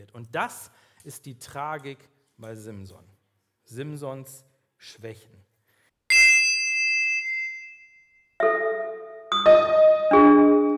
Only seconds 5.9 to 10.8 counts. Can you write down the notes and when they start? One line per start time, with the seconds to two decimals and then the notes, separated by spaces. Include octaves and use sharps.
6.10 C7 E7
8.40 A4 E5
9.32 D#6
9.46 D#5
10.11 D4 G#4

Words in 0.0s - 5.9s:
wird. Und das ist die Tragik bei Simson. Simsons Schwächen.